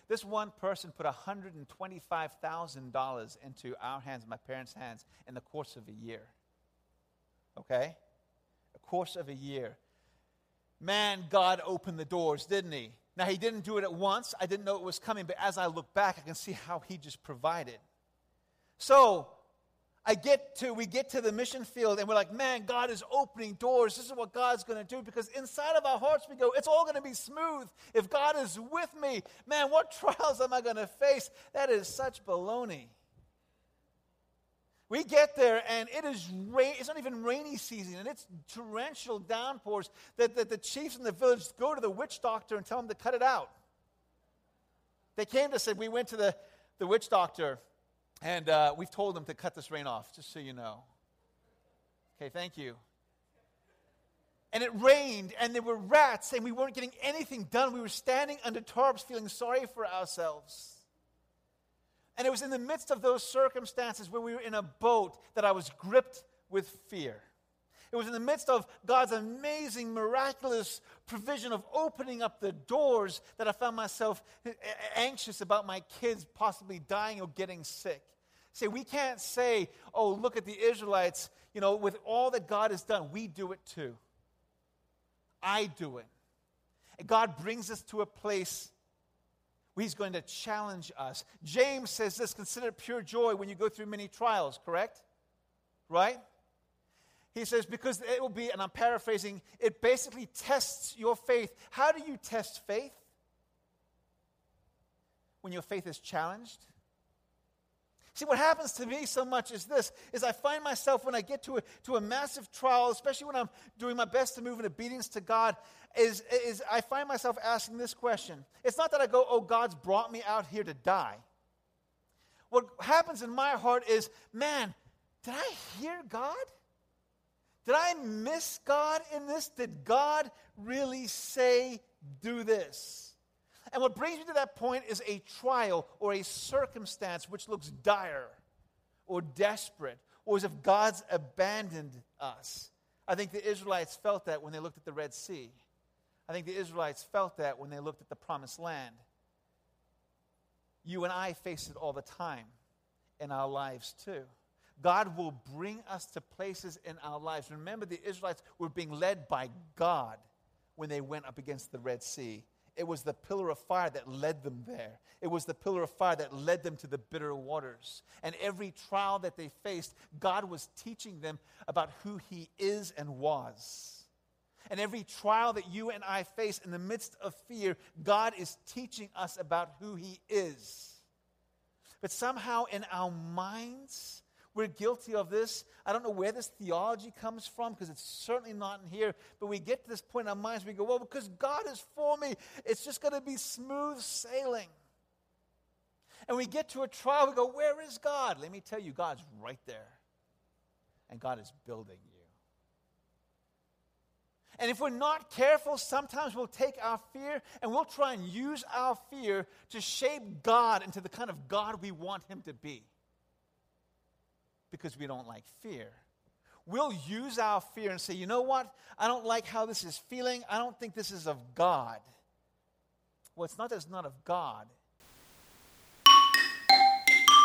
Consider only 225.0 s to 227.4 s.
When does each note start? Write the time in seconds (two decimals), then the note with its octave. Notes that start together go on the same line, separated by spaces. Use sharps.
226.06 C#6
226.34 A#6
226.69 G5
227.08 C7
227.28 D6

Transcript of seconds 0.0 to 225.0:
This one person put $125,000 into our hands, my parents' hands, in the course of a year. Okay? Course of a year. Man, God opened the doors, didn't He? Now, He didn't do it at once. I didn't know it was coming, but as I look back, I can see how He just provided. So, I get to, we get to the mission field and we're like, man, God is opening doors. This is what God's going to do. Because inside of our hearts, we go, it's all going to be smooth. If God is with me, man, what trials am I going to face? That is such baloney. We get there and it is rain, it's not even rainy season and it's torrential downpours that, that the chiefs in the village go to the witch doctor and tell him to cut it out. They came to say, we went to the, the witch doctor and uh, we've told them to cut this rain off, just so you know. Okay, thank you. And it rained, and there were rats, and we weren't getting anything done. We were standing under tarps feeling sorry for ourselves. And it was in the midst of those circumstances where we were in a boat that I was gripped with fear. It was in the midst of God's amazing, miraculous provision of opening up the doors that I found myself anxious about my kids possibly dying or getting sick. Say, we can't say, oh, look at the Israelites, you know, with all that God has done, we do it too. I do it. And God brings us to a place He's going to challenge us. James says this consider pure joy when you go through many trials, correct? Right? He says, because it will be, and I'm paraphrasing, it basically tests your faith. How do you test faith? When your faith is challenged. See, what happens to me so much is this, is I find myself when I get to a, to a massive trial, especially when I'm doing my best to move in obedience to God, is, is I find myself asking this question. It's not that I go, oh, God's brought me out here to die. What happens in my heart is, man, did I hear God? Did I miss God in this? Did God really say, do this? And what brings me to that point is a trial or a circumstance which looks dire or desperate or as if God's abandoned us. I think the Israelites felt that when they looked at the Red Sea. I think the Israelites felt that when they looked at the promised land. You and I face it all the time in our lives too. God will bring us to places in our lives. Remember, the Israelites were being led by God when they went up against the Red Sea. It was the pillar of fire that led them there. It was the pillar of fire that led them to the bitter waters. And every trial that they faced, God was teaching them about who He is and was. And every trial that you and I face in the midst of fear, God is teaching us about who He is. But somehow in our minds, we're guilty of this. I don't know where this theology comes from because it's certainly not in here. But we get to this point in our minds, we go, well, because God is for me, it's just going to be smooth sailing. And we get to a trial, we go, where is God? Let me tell you, God's right there. And God is building you. And if we're not careful, sometimes we'll take our fear and we'll try and use our fear to shape God into the kind of God we want Him to be because we don't like fear. We'll use our fear and say, you know what? I don't like how this is feeling. I don't think this is of God. Well, it's not that it's not of God,